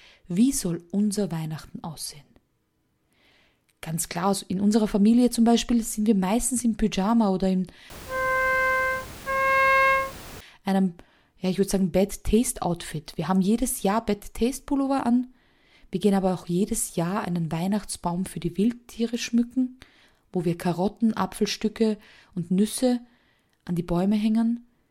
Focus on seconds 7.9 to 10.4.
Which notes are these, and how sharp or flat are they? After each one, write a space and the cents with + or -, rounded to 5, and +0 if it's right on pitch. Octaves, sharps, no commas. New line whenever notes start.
C5 -10
C5 +45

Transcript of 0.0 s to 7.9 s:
wie soll unser Weihnachten aussehen. Ganz klar, in unserer Familie zum Beispiel sind wir meistens im Pyjama oder in